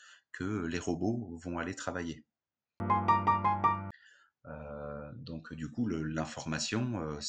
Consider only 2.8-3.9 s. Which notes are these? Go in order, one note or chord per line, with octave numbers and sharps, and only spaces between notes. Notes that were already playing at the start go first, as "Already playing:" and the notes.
Already playing: G2 F3 A#3
G#5 C6
A#5 D6
A#5 D6
G#5 C6
A#5 D6